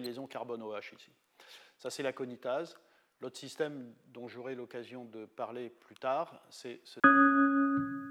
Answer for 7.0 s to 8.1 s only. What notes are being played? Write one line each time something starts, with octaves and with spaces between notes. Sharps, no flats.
C#4 D#6 F#6 G#6